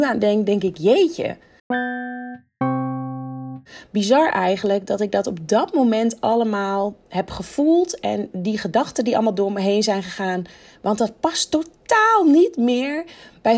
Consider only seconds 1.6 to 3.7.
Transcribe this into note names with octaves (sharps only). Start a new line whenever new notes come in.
B3 F#5 G6 A6
C3 C4 G5 C#6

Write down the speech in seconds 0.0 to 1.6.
aan denk, denk ik, jeetje.